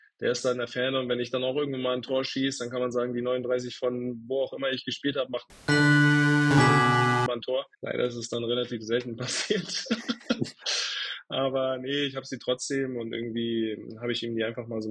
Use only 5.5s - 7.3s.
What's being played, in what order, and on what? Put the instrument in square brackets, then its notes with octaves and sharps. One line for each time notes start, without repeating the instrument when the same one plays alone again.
[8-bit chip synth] D3 [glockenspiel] F#6 B6 F#7
[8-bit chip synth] C#3
[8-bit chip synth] B2 [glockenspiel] G#5 D6 G#6 B6 F#7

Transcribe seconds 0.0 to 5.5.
der ist da in der Ferne und wenn ich dann auch irgendwann mal ein Tor schieße, dann kann man sagen, die 39 von wo auch immer ich gespielt habe, macht